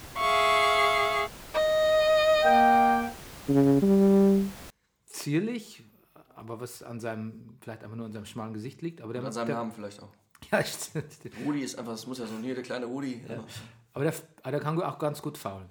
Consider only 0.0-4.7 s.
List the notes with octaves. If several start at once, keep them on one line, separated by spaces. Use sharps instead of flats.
G#4 E5 F5 C#6
D#5
A#3 G5
C#3
G3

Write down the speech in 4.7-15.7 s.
zierlich, aber was an seinem, vielleicht einfach nur an seinem schmalen Gesicht liegt. Aber der, An seinem der, Namen vielleicht auch. Ja, stimmt. Rudi ist einfach, das muss ja so hier der kleine Rudi. Ja. Aber der, aber der kann auch ganz gut faulen.